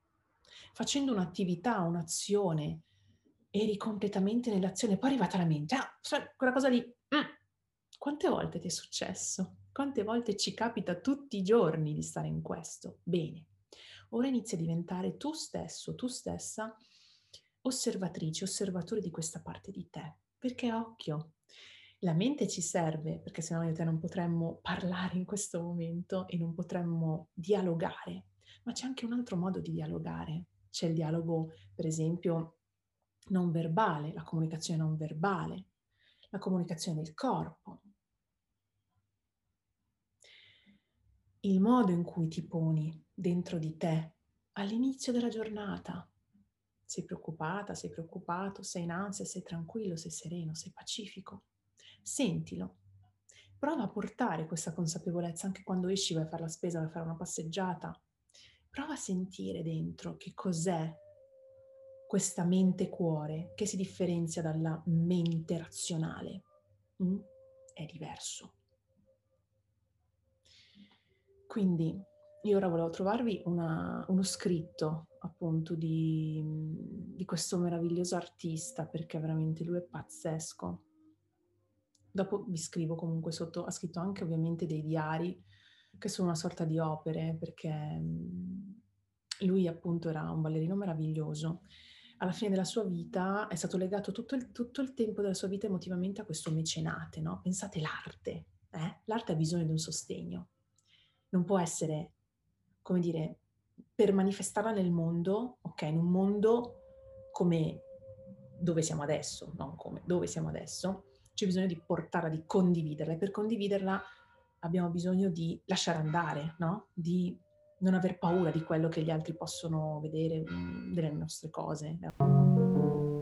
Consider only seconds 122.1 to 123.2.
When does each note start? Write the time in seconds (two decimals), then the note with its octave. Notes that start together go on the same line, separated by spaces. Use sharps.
122.20 C#3 F#3
122.38 F#3
122.56 A#3
122.75 D3
122.93 D3